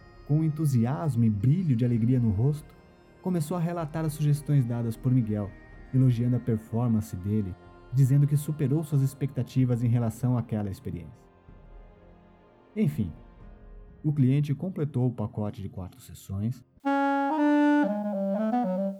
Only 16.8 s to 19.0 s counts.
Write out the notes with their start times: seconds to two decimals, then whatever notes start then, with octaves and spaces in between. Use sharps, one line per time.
16.86 C#4
17.31 D#4
17.38 D4
17.84 G3
17.88 G#3
18.04 G#3
18.14 G3
18.35 G#3
18.39 A3
18.52 B3
18.64 F#3
18.77 G3